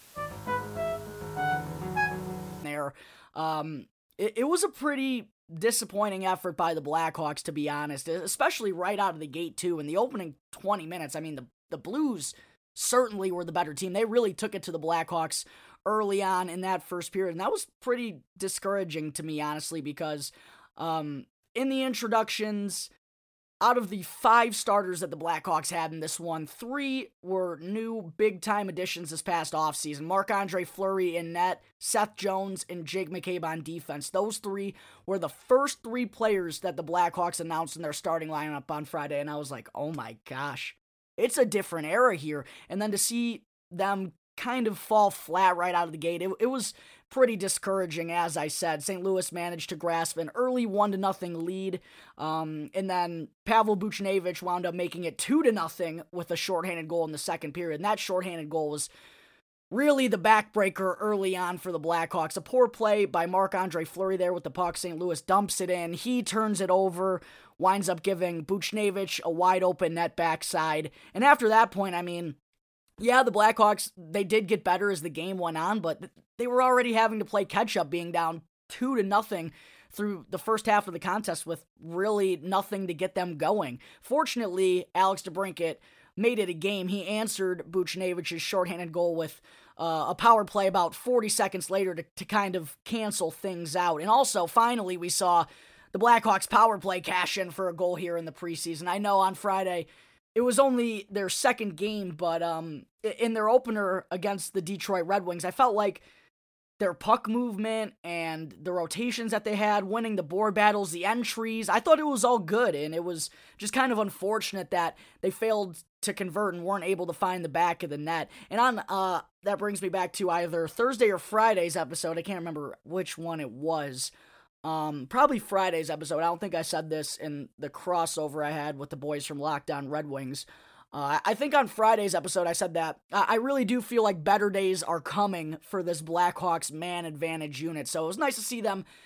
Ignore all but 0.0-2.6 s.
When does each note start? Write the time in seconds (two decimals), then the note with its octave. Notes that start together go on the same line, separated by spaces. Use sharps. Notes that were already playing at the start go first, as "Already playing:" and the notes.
0.17 G#1 D5
0.31 G#1
0.47 G#2 B4
0.61 G#3
0.76 G#1 E5
0.92 G#1
1.07 G#3
1.21 G#1
1.36 D3 F#5
1.52 E2
1.66 E2
1.82 F#3
1.96 F#3 G#5
2.11 F#3
2.27 F#3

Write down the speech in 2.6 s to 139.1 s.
there. Um, it, it was a pretty disappointing effort by the Blackhawks, to be honest, especially right out of the gate, too. In the opening 20 minutes, I mean, the, the Blues certainly were the better team. They really took it to the Blackhawks early on in that first period. And that was pretty discouraging to me, honestly, because um, in the introductions, out of the five starters that the Blackhawks had in this one, three were new big time additions this past offseason. Marc Andre Fleury in net, Seth Jones, and Jake McCabe on defense. Those three were the first three players that the Blackhawks announced in their starting lineup on Friday. And I was like, oh my gosh, it's a different era here. And then to see them kind of fall flat right out of the gate. It, it was pretty discouraging, as I said. St. Louis managed to grasp an early one to nothing lead, um, and then Pavel Buchnevich wound up making it two to nothing with a shorthanded goal in the second period. And that shorthanded goal was really the backbreaker early on for the Blackhawks. A poor play by Marc Andre Fleury there with the puck. St. Louis dumps it in. He turns it over, winds up giving Buchnevich a wide open net backside. And after that point, I mean, yeah, the Blackhawks, they did get better as the game went on, but they were already having to play catch up, being down two to nothing through the first half of the contest with really nothing to get them going. Fortunately, Alex DeBrincat made it a game. He answered Buchnevich's shorthanded goal with uh, a power play about 40 seconds later to, to kind of cancel things out. And also, finally, we saw the Blackhawks power play cash in for a goal here in the preseason. I know on Friday it was only their second game, but um, in their opener against the Detroit Red Wings, I felt like their puck movement and the rotations that they had, winning the board battles, the entries, I thought it was all good, and it was just kind of unfortunate that they failed to convert and weren't able to find the back of the net. And on uh that brings me back to either Thursday or Friday's episode. I can't remember which one it was. Um probably Friday's episode. I don't think I said this in the crossover I had with the boys from Locked On Red Wings. Uh, I think on Friday's episode, I said that I really do feel like better days are coming for this Blackhawks man advantage unit. So it was nice to see them